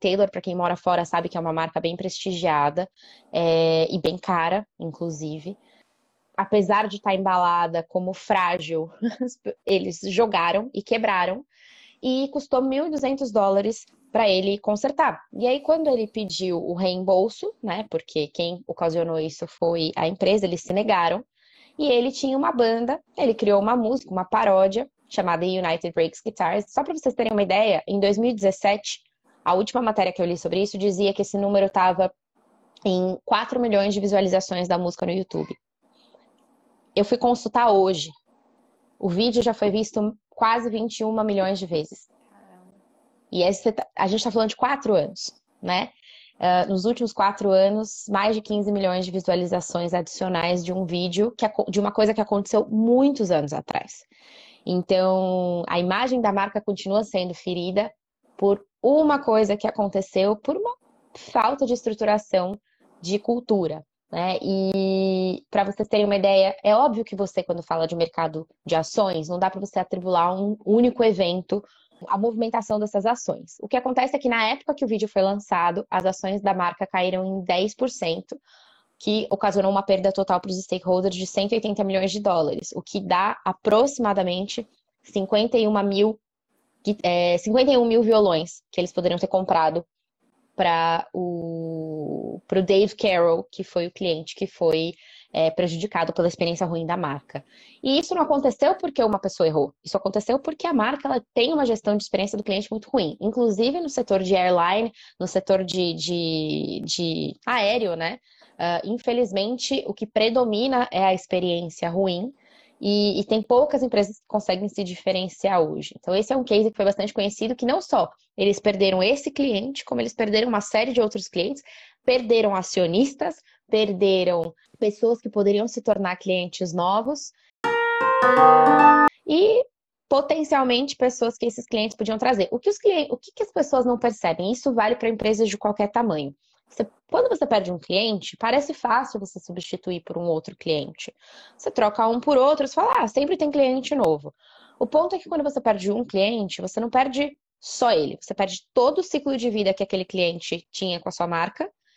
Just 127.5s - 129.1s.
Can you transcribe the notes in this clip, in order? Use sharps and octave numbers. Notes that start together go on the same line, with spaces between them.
A#4
C5
B3
D#3
D4
A5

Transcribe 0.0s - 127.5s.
Taylor, para quem mora fora, sabe que é uma marca bem prestigiada é, e bem cara, inclusive. Apesar de estar tá embalada como frágil, eles jogaram e quebraram. E custou 1.200 dólares para ele consertar. E aí, quando ele pediu o reembolso, né? Porque quem ocasionou isso foi a empresa, eles se negaram. E ele tinha uma banda, ele criou uma música, uma paródia, chamada United Breaks Guitars. Só para vocês terem uma ideia, em 2017, a última matéria que eu li sobre isso dizia que esse número estava em 4 milhões de visualizações da música no YouTube. Eu fui consultar hoje. O vídeo já foi visto quase 21 milhões de vezes. E esse, tá, a gente está falando de quatro anos, né? Uh, nos últimos quatro anos, mais de 15 milhões de visualizações adicionais de um vídeo, que, de uma coisa que aconteceu muitos anos atrás. Então, a imagem da marca continua sendo ferida por uma coisa que aconteceu, por uma falta de estruturação de cultura. Né? E para vocês terem uma ideia, é óbvio que você, quando fala de mercado de ações, não dá para você atribular um único evento a movimentação dessas ações. O que acontece é que na época que o vídeo foi lançado, as ações da marca caíram em 10%, que ocasionou uma perda total para os stakeholders de 180 milhões de dólares, o que dá aproximadamente 51 mil, é, 51 mil violões que eles poderiam ter comprado para o pro Dave Carroll, que foi o cliente que foi é, prejudicado pela experiência ruim da marca. E isso não aconteceu porque uma pessoa errou. Isso aconteceu porque a marca ela tem uma gestão de experiência do cliente muito ruim. Inclusive no setor de airline, no setor de, de, de aéreo, né? Uh, infelizmente, o que predomina é a experiência ruim. E, e, tem poucas empresas que conseguem se diferenciar hoje. Então, esse é um case que foi bastante conhecido, que não só eles perderam esse cliente, como eles perderam uma série de outros clientes, perderam acionistas, perderam pessoas que poderiam se tornar clientes novos